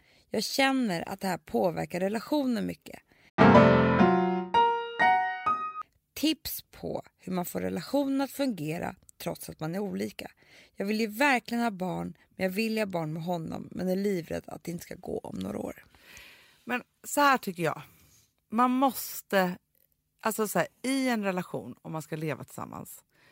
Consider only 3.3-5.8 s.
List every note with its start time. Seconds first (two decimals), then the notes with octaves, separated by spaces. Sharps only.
3.38 E2 G2 C3 A3 A#3 C4
3.54 F1 C3 G3 A3 D5 B5
3.99 F#3 F4
4.54 A#4 A#5
5.00 F#5 A#5 A#6
5.46 D#6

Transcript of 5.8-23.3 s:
Tips på hur man får relationen att fungera trots att man är olika. Jag vill ju verkligen ha barn, men jag vill ha barn med honom men är livrädd att det inte ska gå om några år. Men så här tycker jag. Man måste, alltså så här, i en relation om man ska leva tillsammans